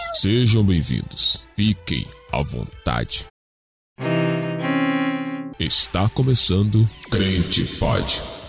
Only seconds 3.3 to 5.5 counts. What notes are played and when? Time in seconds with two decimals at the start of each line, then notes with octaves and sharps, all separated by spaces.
3.99 C3 E3 D#4
4.60 C4 C#4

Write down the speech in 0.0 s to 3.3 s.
Sejam bem-vindos. Fiquem à vontade.